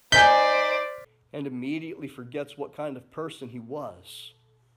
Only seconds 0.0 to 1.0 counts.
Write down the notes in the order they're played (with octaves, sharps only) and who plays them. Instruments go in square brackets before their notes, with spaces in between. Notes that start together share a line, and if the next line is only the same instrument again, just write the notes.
[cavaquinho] D#4 G#5 [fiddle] C5 D5 [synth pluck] G6 [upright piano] B6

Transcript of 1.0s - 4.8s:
and immediately forgets what kind of person he was.